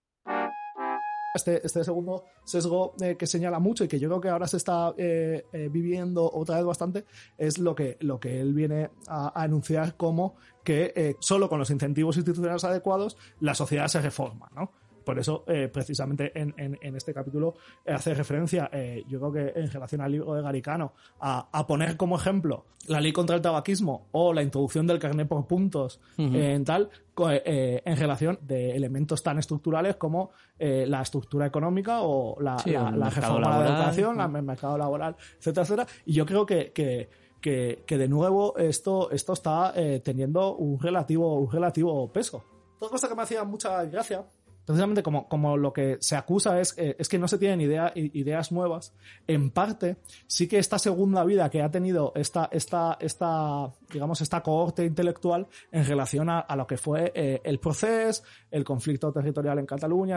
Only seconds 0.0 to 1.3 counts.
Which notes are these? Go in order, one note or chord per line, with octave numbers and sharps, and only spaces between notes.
G3 A#3 D4 F#4 G#5
C4 E4 G4 G#5